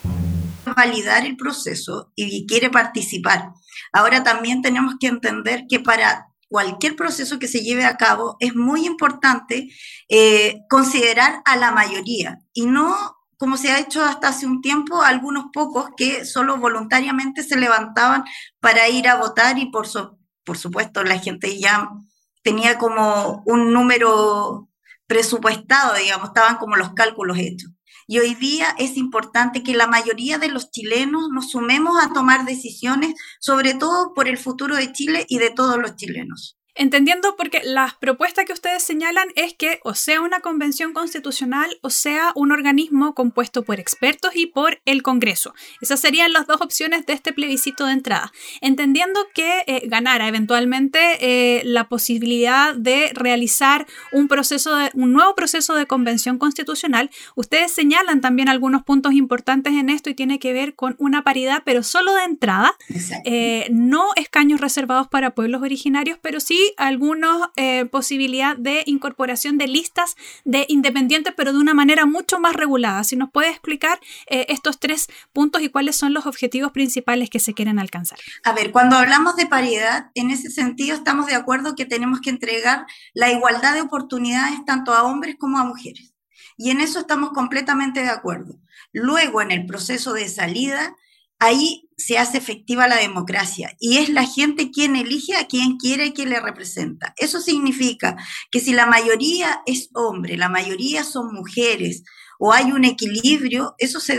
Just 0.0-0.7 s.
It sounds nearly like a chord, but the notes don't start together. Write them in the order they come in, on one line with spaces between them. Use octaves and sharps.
F2 F#3 E3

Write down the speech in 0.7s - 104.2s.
validar el proceso y quiere participar. Ahora también tenemos que entender que para cualquier proceso que se lleve a cabo es muy importante eh, considerar a la mayoría y no como se ha hecho hasta hace un tiempo, algunos pocos que solo voluntariamente se levantaban para ir a votar y por, por supuesto la gente ya tenía como un número presupuestado, digamos, estaban como los cálculos hechos. Y hoy día es importante que la mayoría de los chilenos nos sumemos a tomar decisiones, sobre todo por el futuro de Chile y de todos los chilenos. Entendiendo porque las propuestas que ustedes señalan es que o sea una convención constitucional o sea un organismo compuesto por expertos y por el Congreso. Esas serían las dos opciones de este plebiscito de entrada. Entendiendo que eh, ganara eventualmente eh, la posibilidad de realizar un proceso de, un nuevo proceso de convención constitucional, ustedes señalan también algunos puntos importantes en esto y tiene que ver con una paridad, pero solo de entrada, eh, no escaños reservados para pueblos originarios, pero sí alguna eh, posibilidad de incorporación de listas de independientes, pero de una manera mucho más regulada. Si nos puede explicar eh, estos tres puntos y cuáles son los objetivos principales que se quieren alcanzar. A ver, cuando hablamos de paridad, en ese sentido estamos de acuerdo que tenemos que entregar la igualdad de oportunidades tanto a hombres como a mujeres. Y en eso estamos completamente de acuerdo. Luego, en el proceso de salida, ahí se hace efectiva la democracia y es la gente quien elige a quien quiere y quien le representa. Eso significa que si la mayoría es hombre, la mayoría son mujeres o hay un equilibrio, eso se